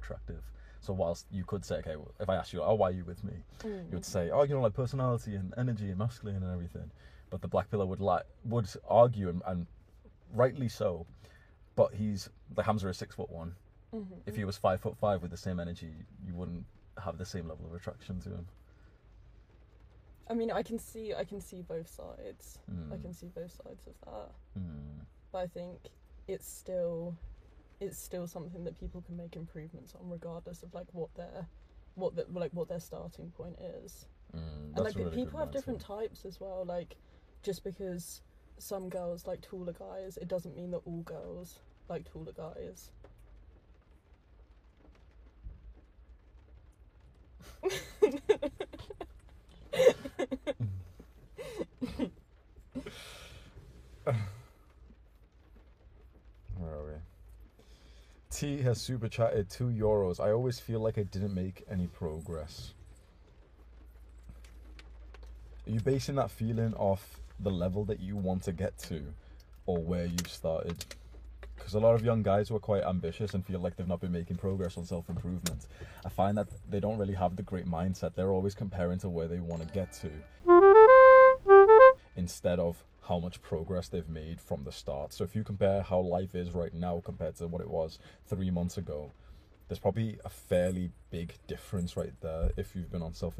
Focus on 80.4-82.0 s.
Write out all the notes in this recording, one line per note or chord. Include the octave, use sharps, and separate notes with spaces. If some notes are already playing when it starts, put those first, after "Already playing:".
F4
G4
A4
C5
G4
A4
C5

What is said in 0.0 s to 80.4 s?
attractive. So whilst you could say, okay, well, if I ask you, oh, why are you with me? Mm. You would say, oh, you know, like personality and energy and masculine and everything. But the black pillar would like would argue and, and rightly so. But he's the Hamza is six foot one. Mhm, If he was five foot five with the same energy, you wouldn't have the same level of attraction to him. I mean I can see I can see both sides I Mm. can see both sides of that Mm. but I think it's still it's still something that people can make improvements on regardless of like what their what the, like what their starting point is Mm. and like really people have mindset. different types as well like just because some girls like taller guys it doesn't mean that all girls like taller guys Where are we? T has super chatted two euros. I always feel like I didn't make any progress. Are you basing that feeling off the level that you want to get to or where you've started? Because a lot of young guys who are quite ambitious and feel like they've not been making progress on self improvement, I find that they don't really have the great mindset. They're always comparing to where they want to get to